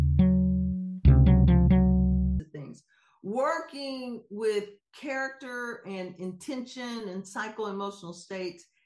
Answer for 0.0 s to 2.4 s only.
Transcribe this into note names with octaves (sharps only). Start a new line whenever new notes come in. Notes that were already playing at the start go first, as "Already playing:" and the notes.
Already playing: D#2 C#3
F#3
C#2 C3
F#3
F3
F#3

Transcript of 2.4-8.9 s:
of things working with character and intention and psycho emotional states